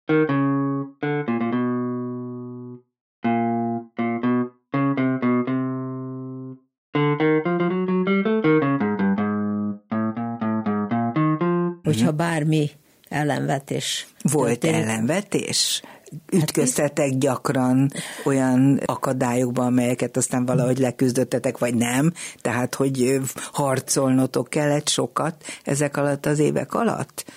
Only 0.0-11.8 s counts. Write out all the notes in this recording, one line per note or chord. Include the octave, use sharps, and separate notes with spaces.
D#3
C#3
D3
A#2
A#2
B2
A#2
A#2
B2
C#3
C3
B2
C3
D3
D#3
F3
F3
F#3
F#3
G3
A3
D#3
C#3
G#2
G2
G#2
A2
A#2
A2
G#2
A#2
D#3
F3